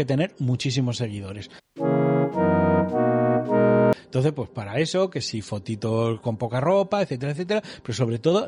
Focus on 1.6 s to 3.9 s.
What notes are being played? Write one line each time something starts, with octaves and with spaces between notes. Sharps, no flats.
C#3 E3 A#3 C#4 G#4
F#2 E3 B3 D#4 A#4
B2 A#3 D#4 F#4
B2 G#3 D#4 A#4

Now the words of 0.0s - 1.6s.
tener muchísimos seguidores.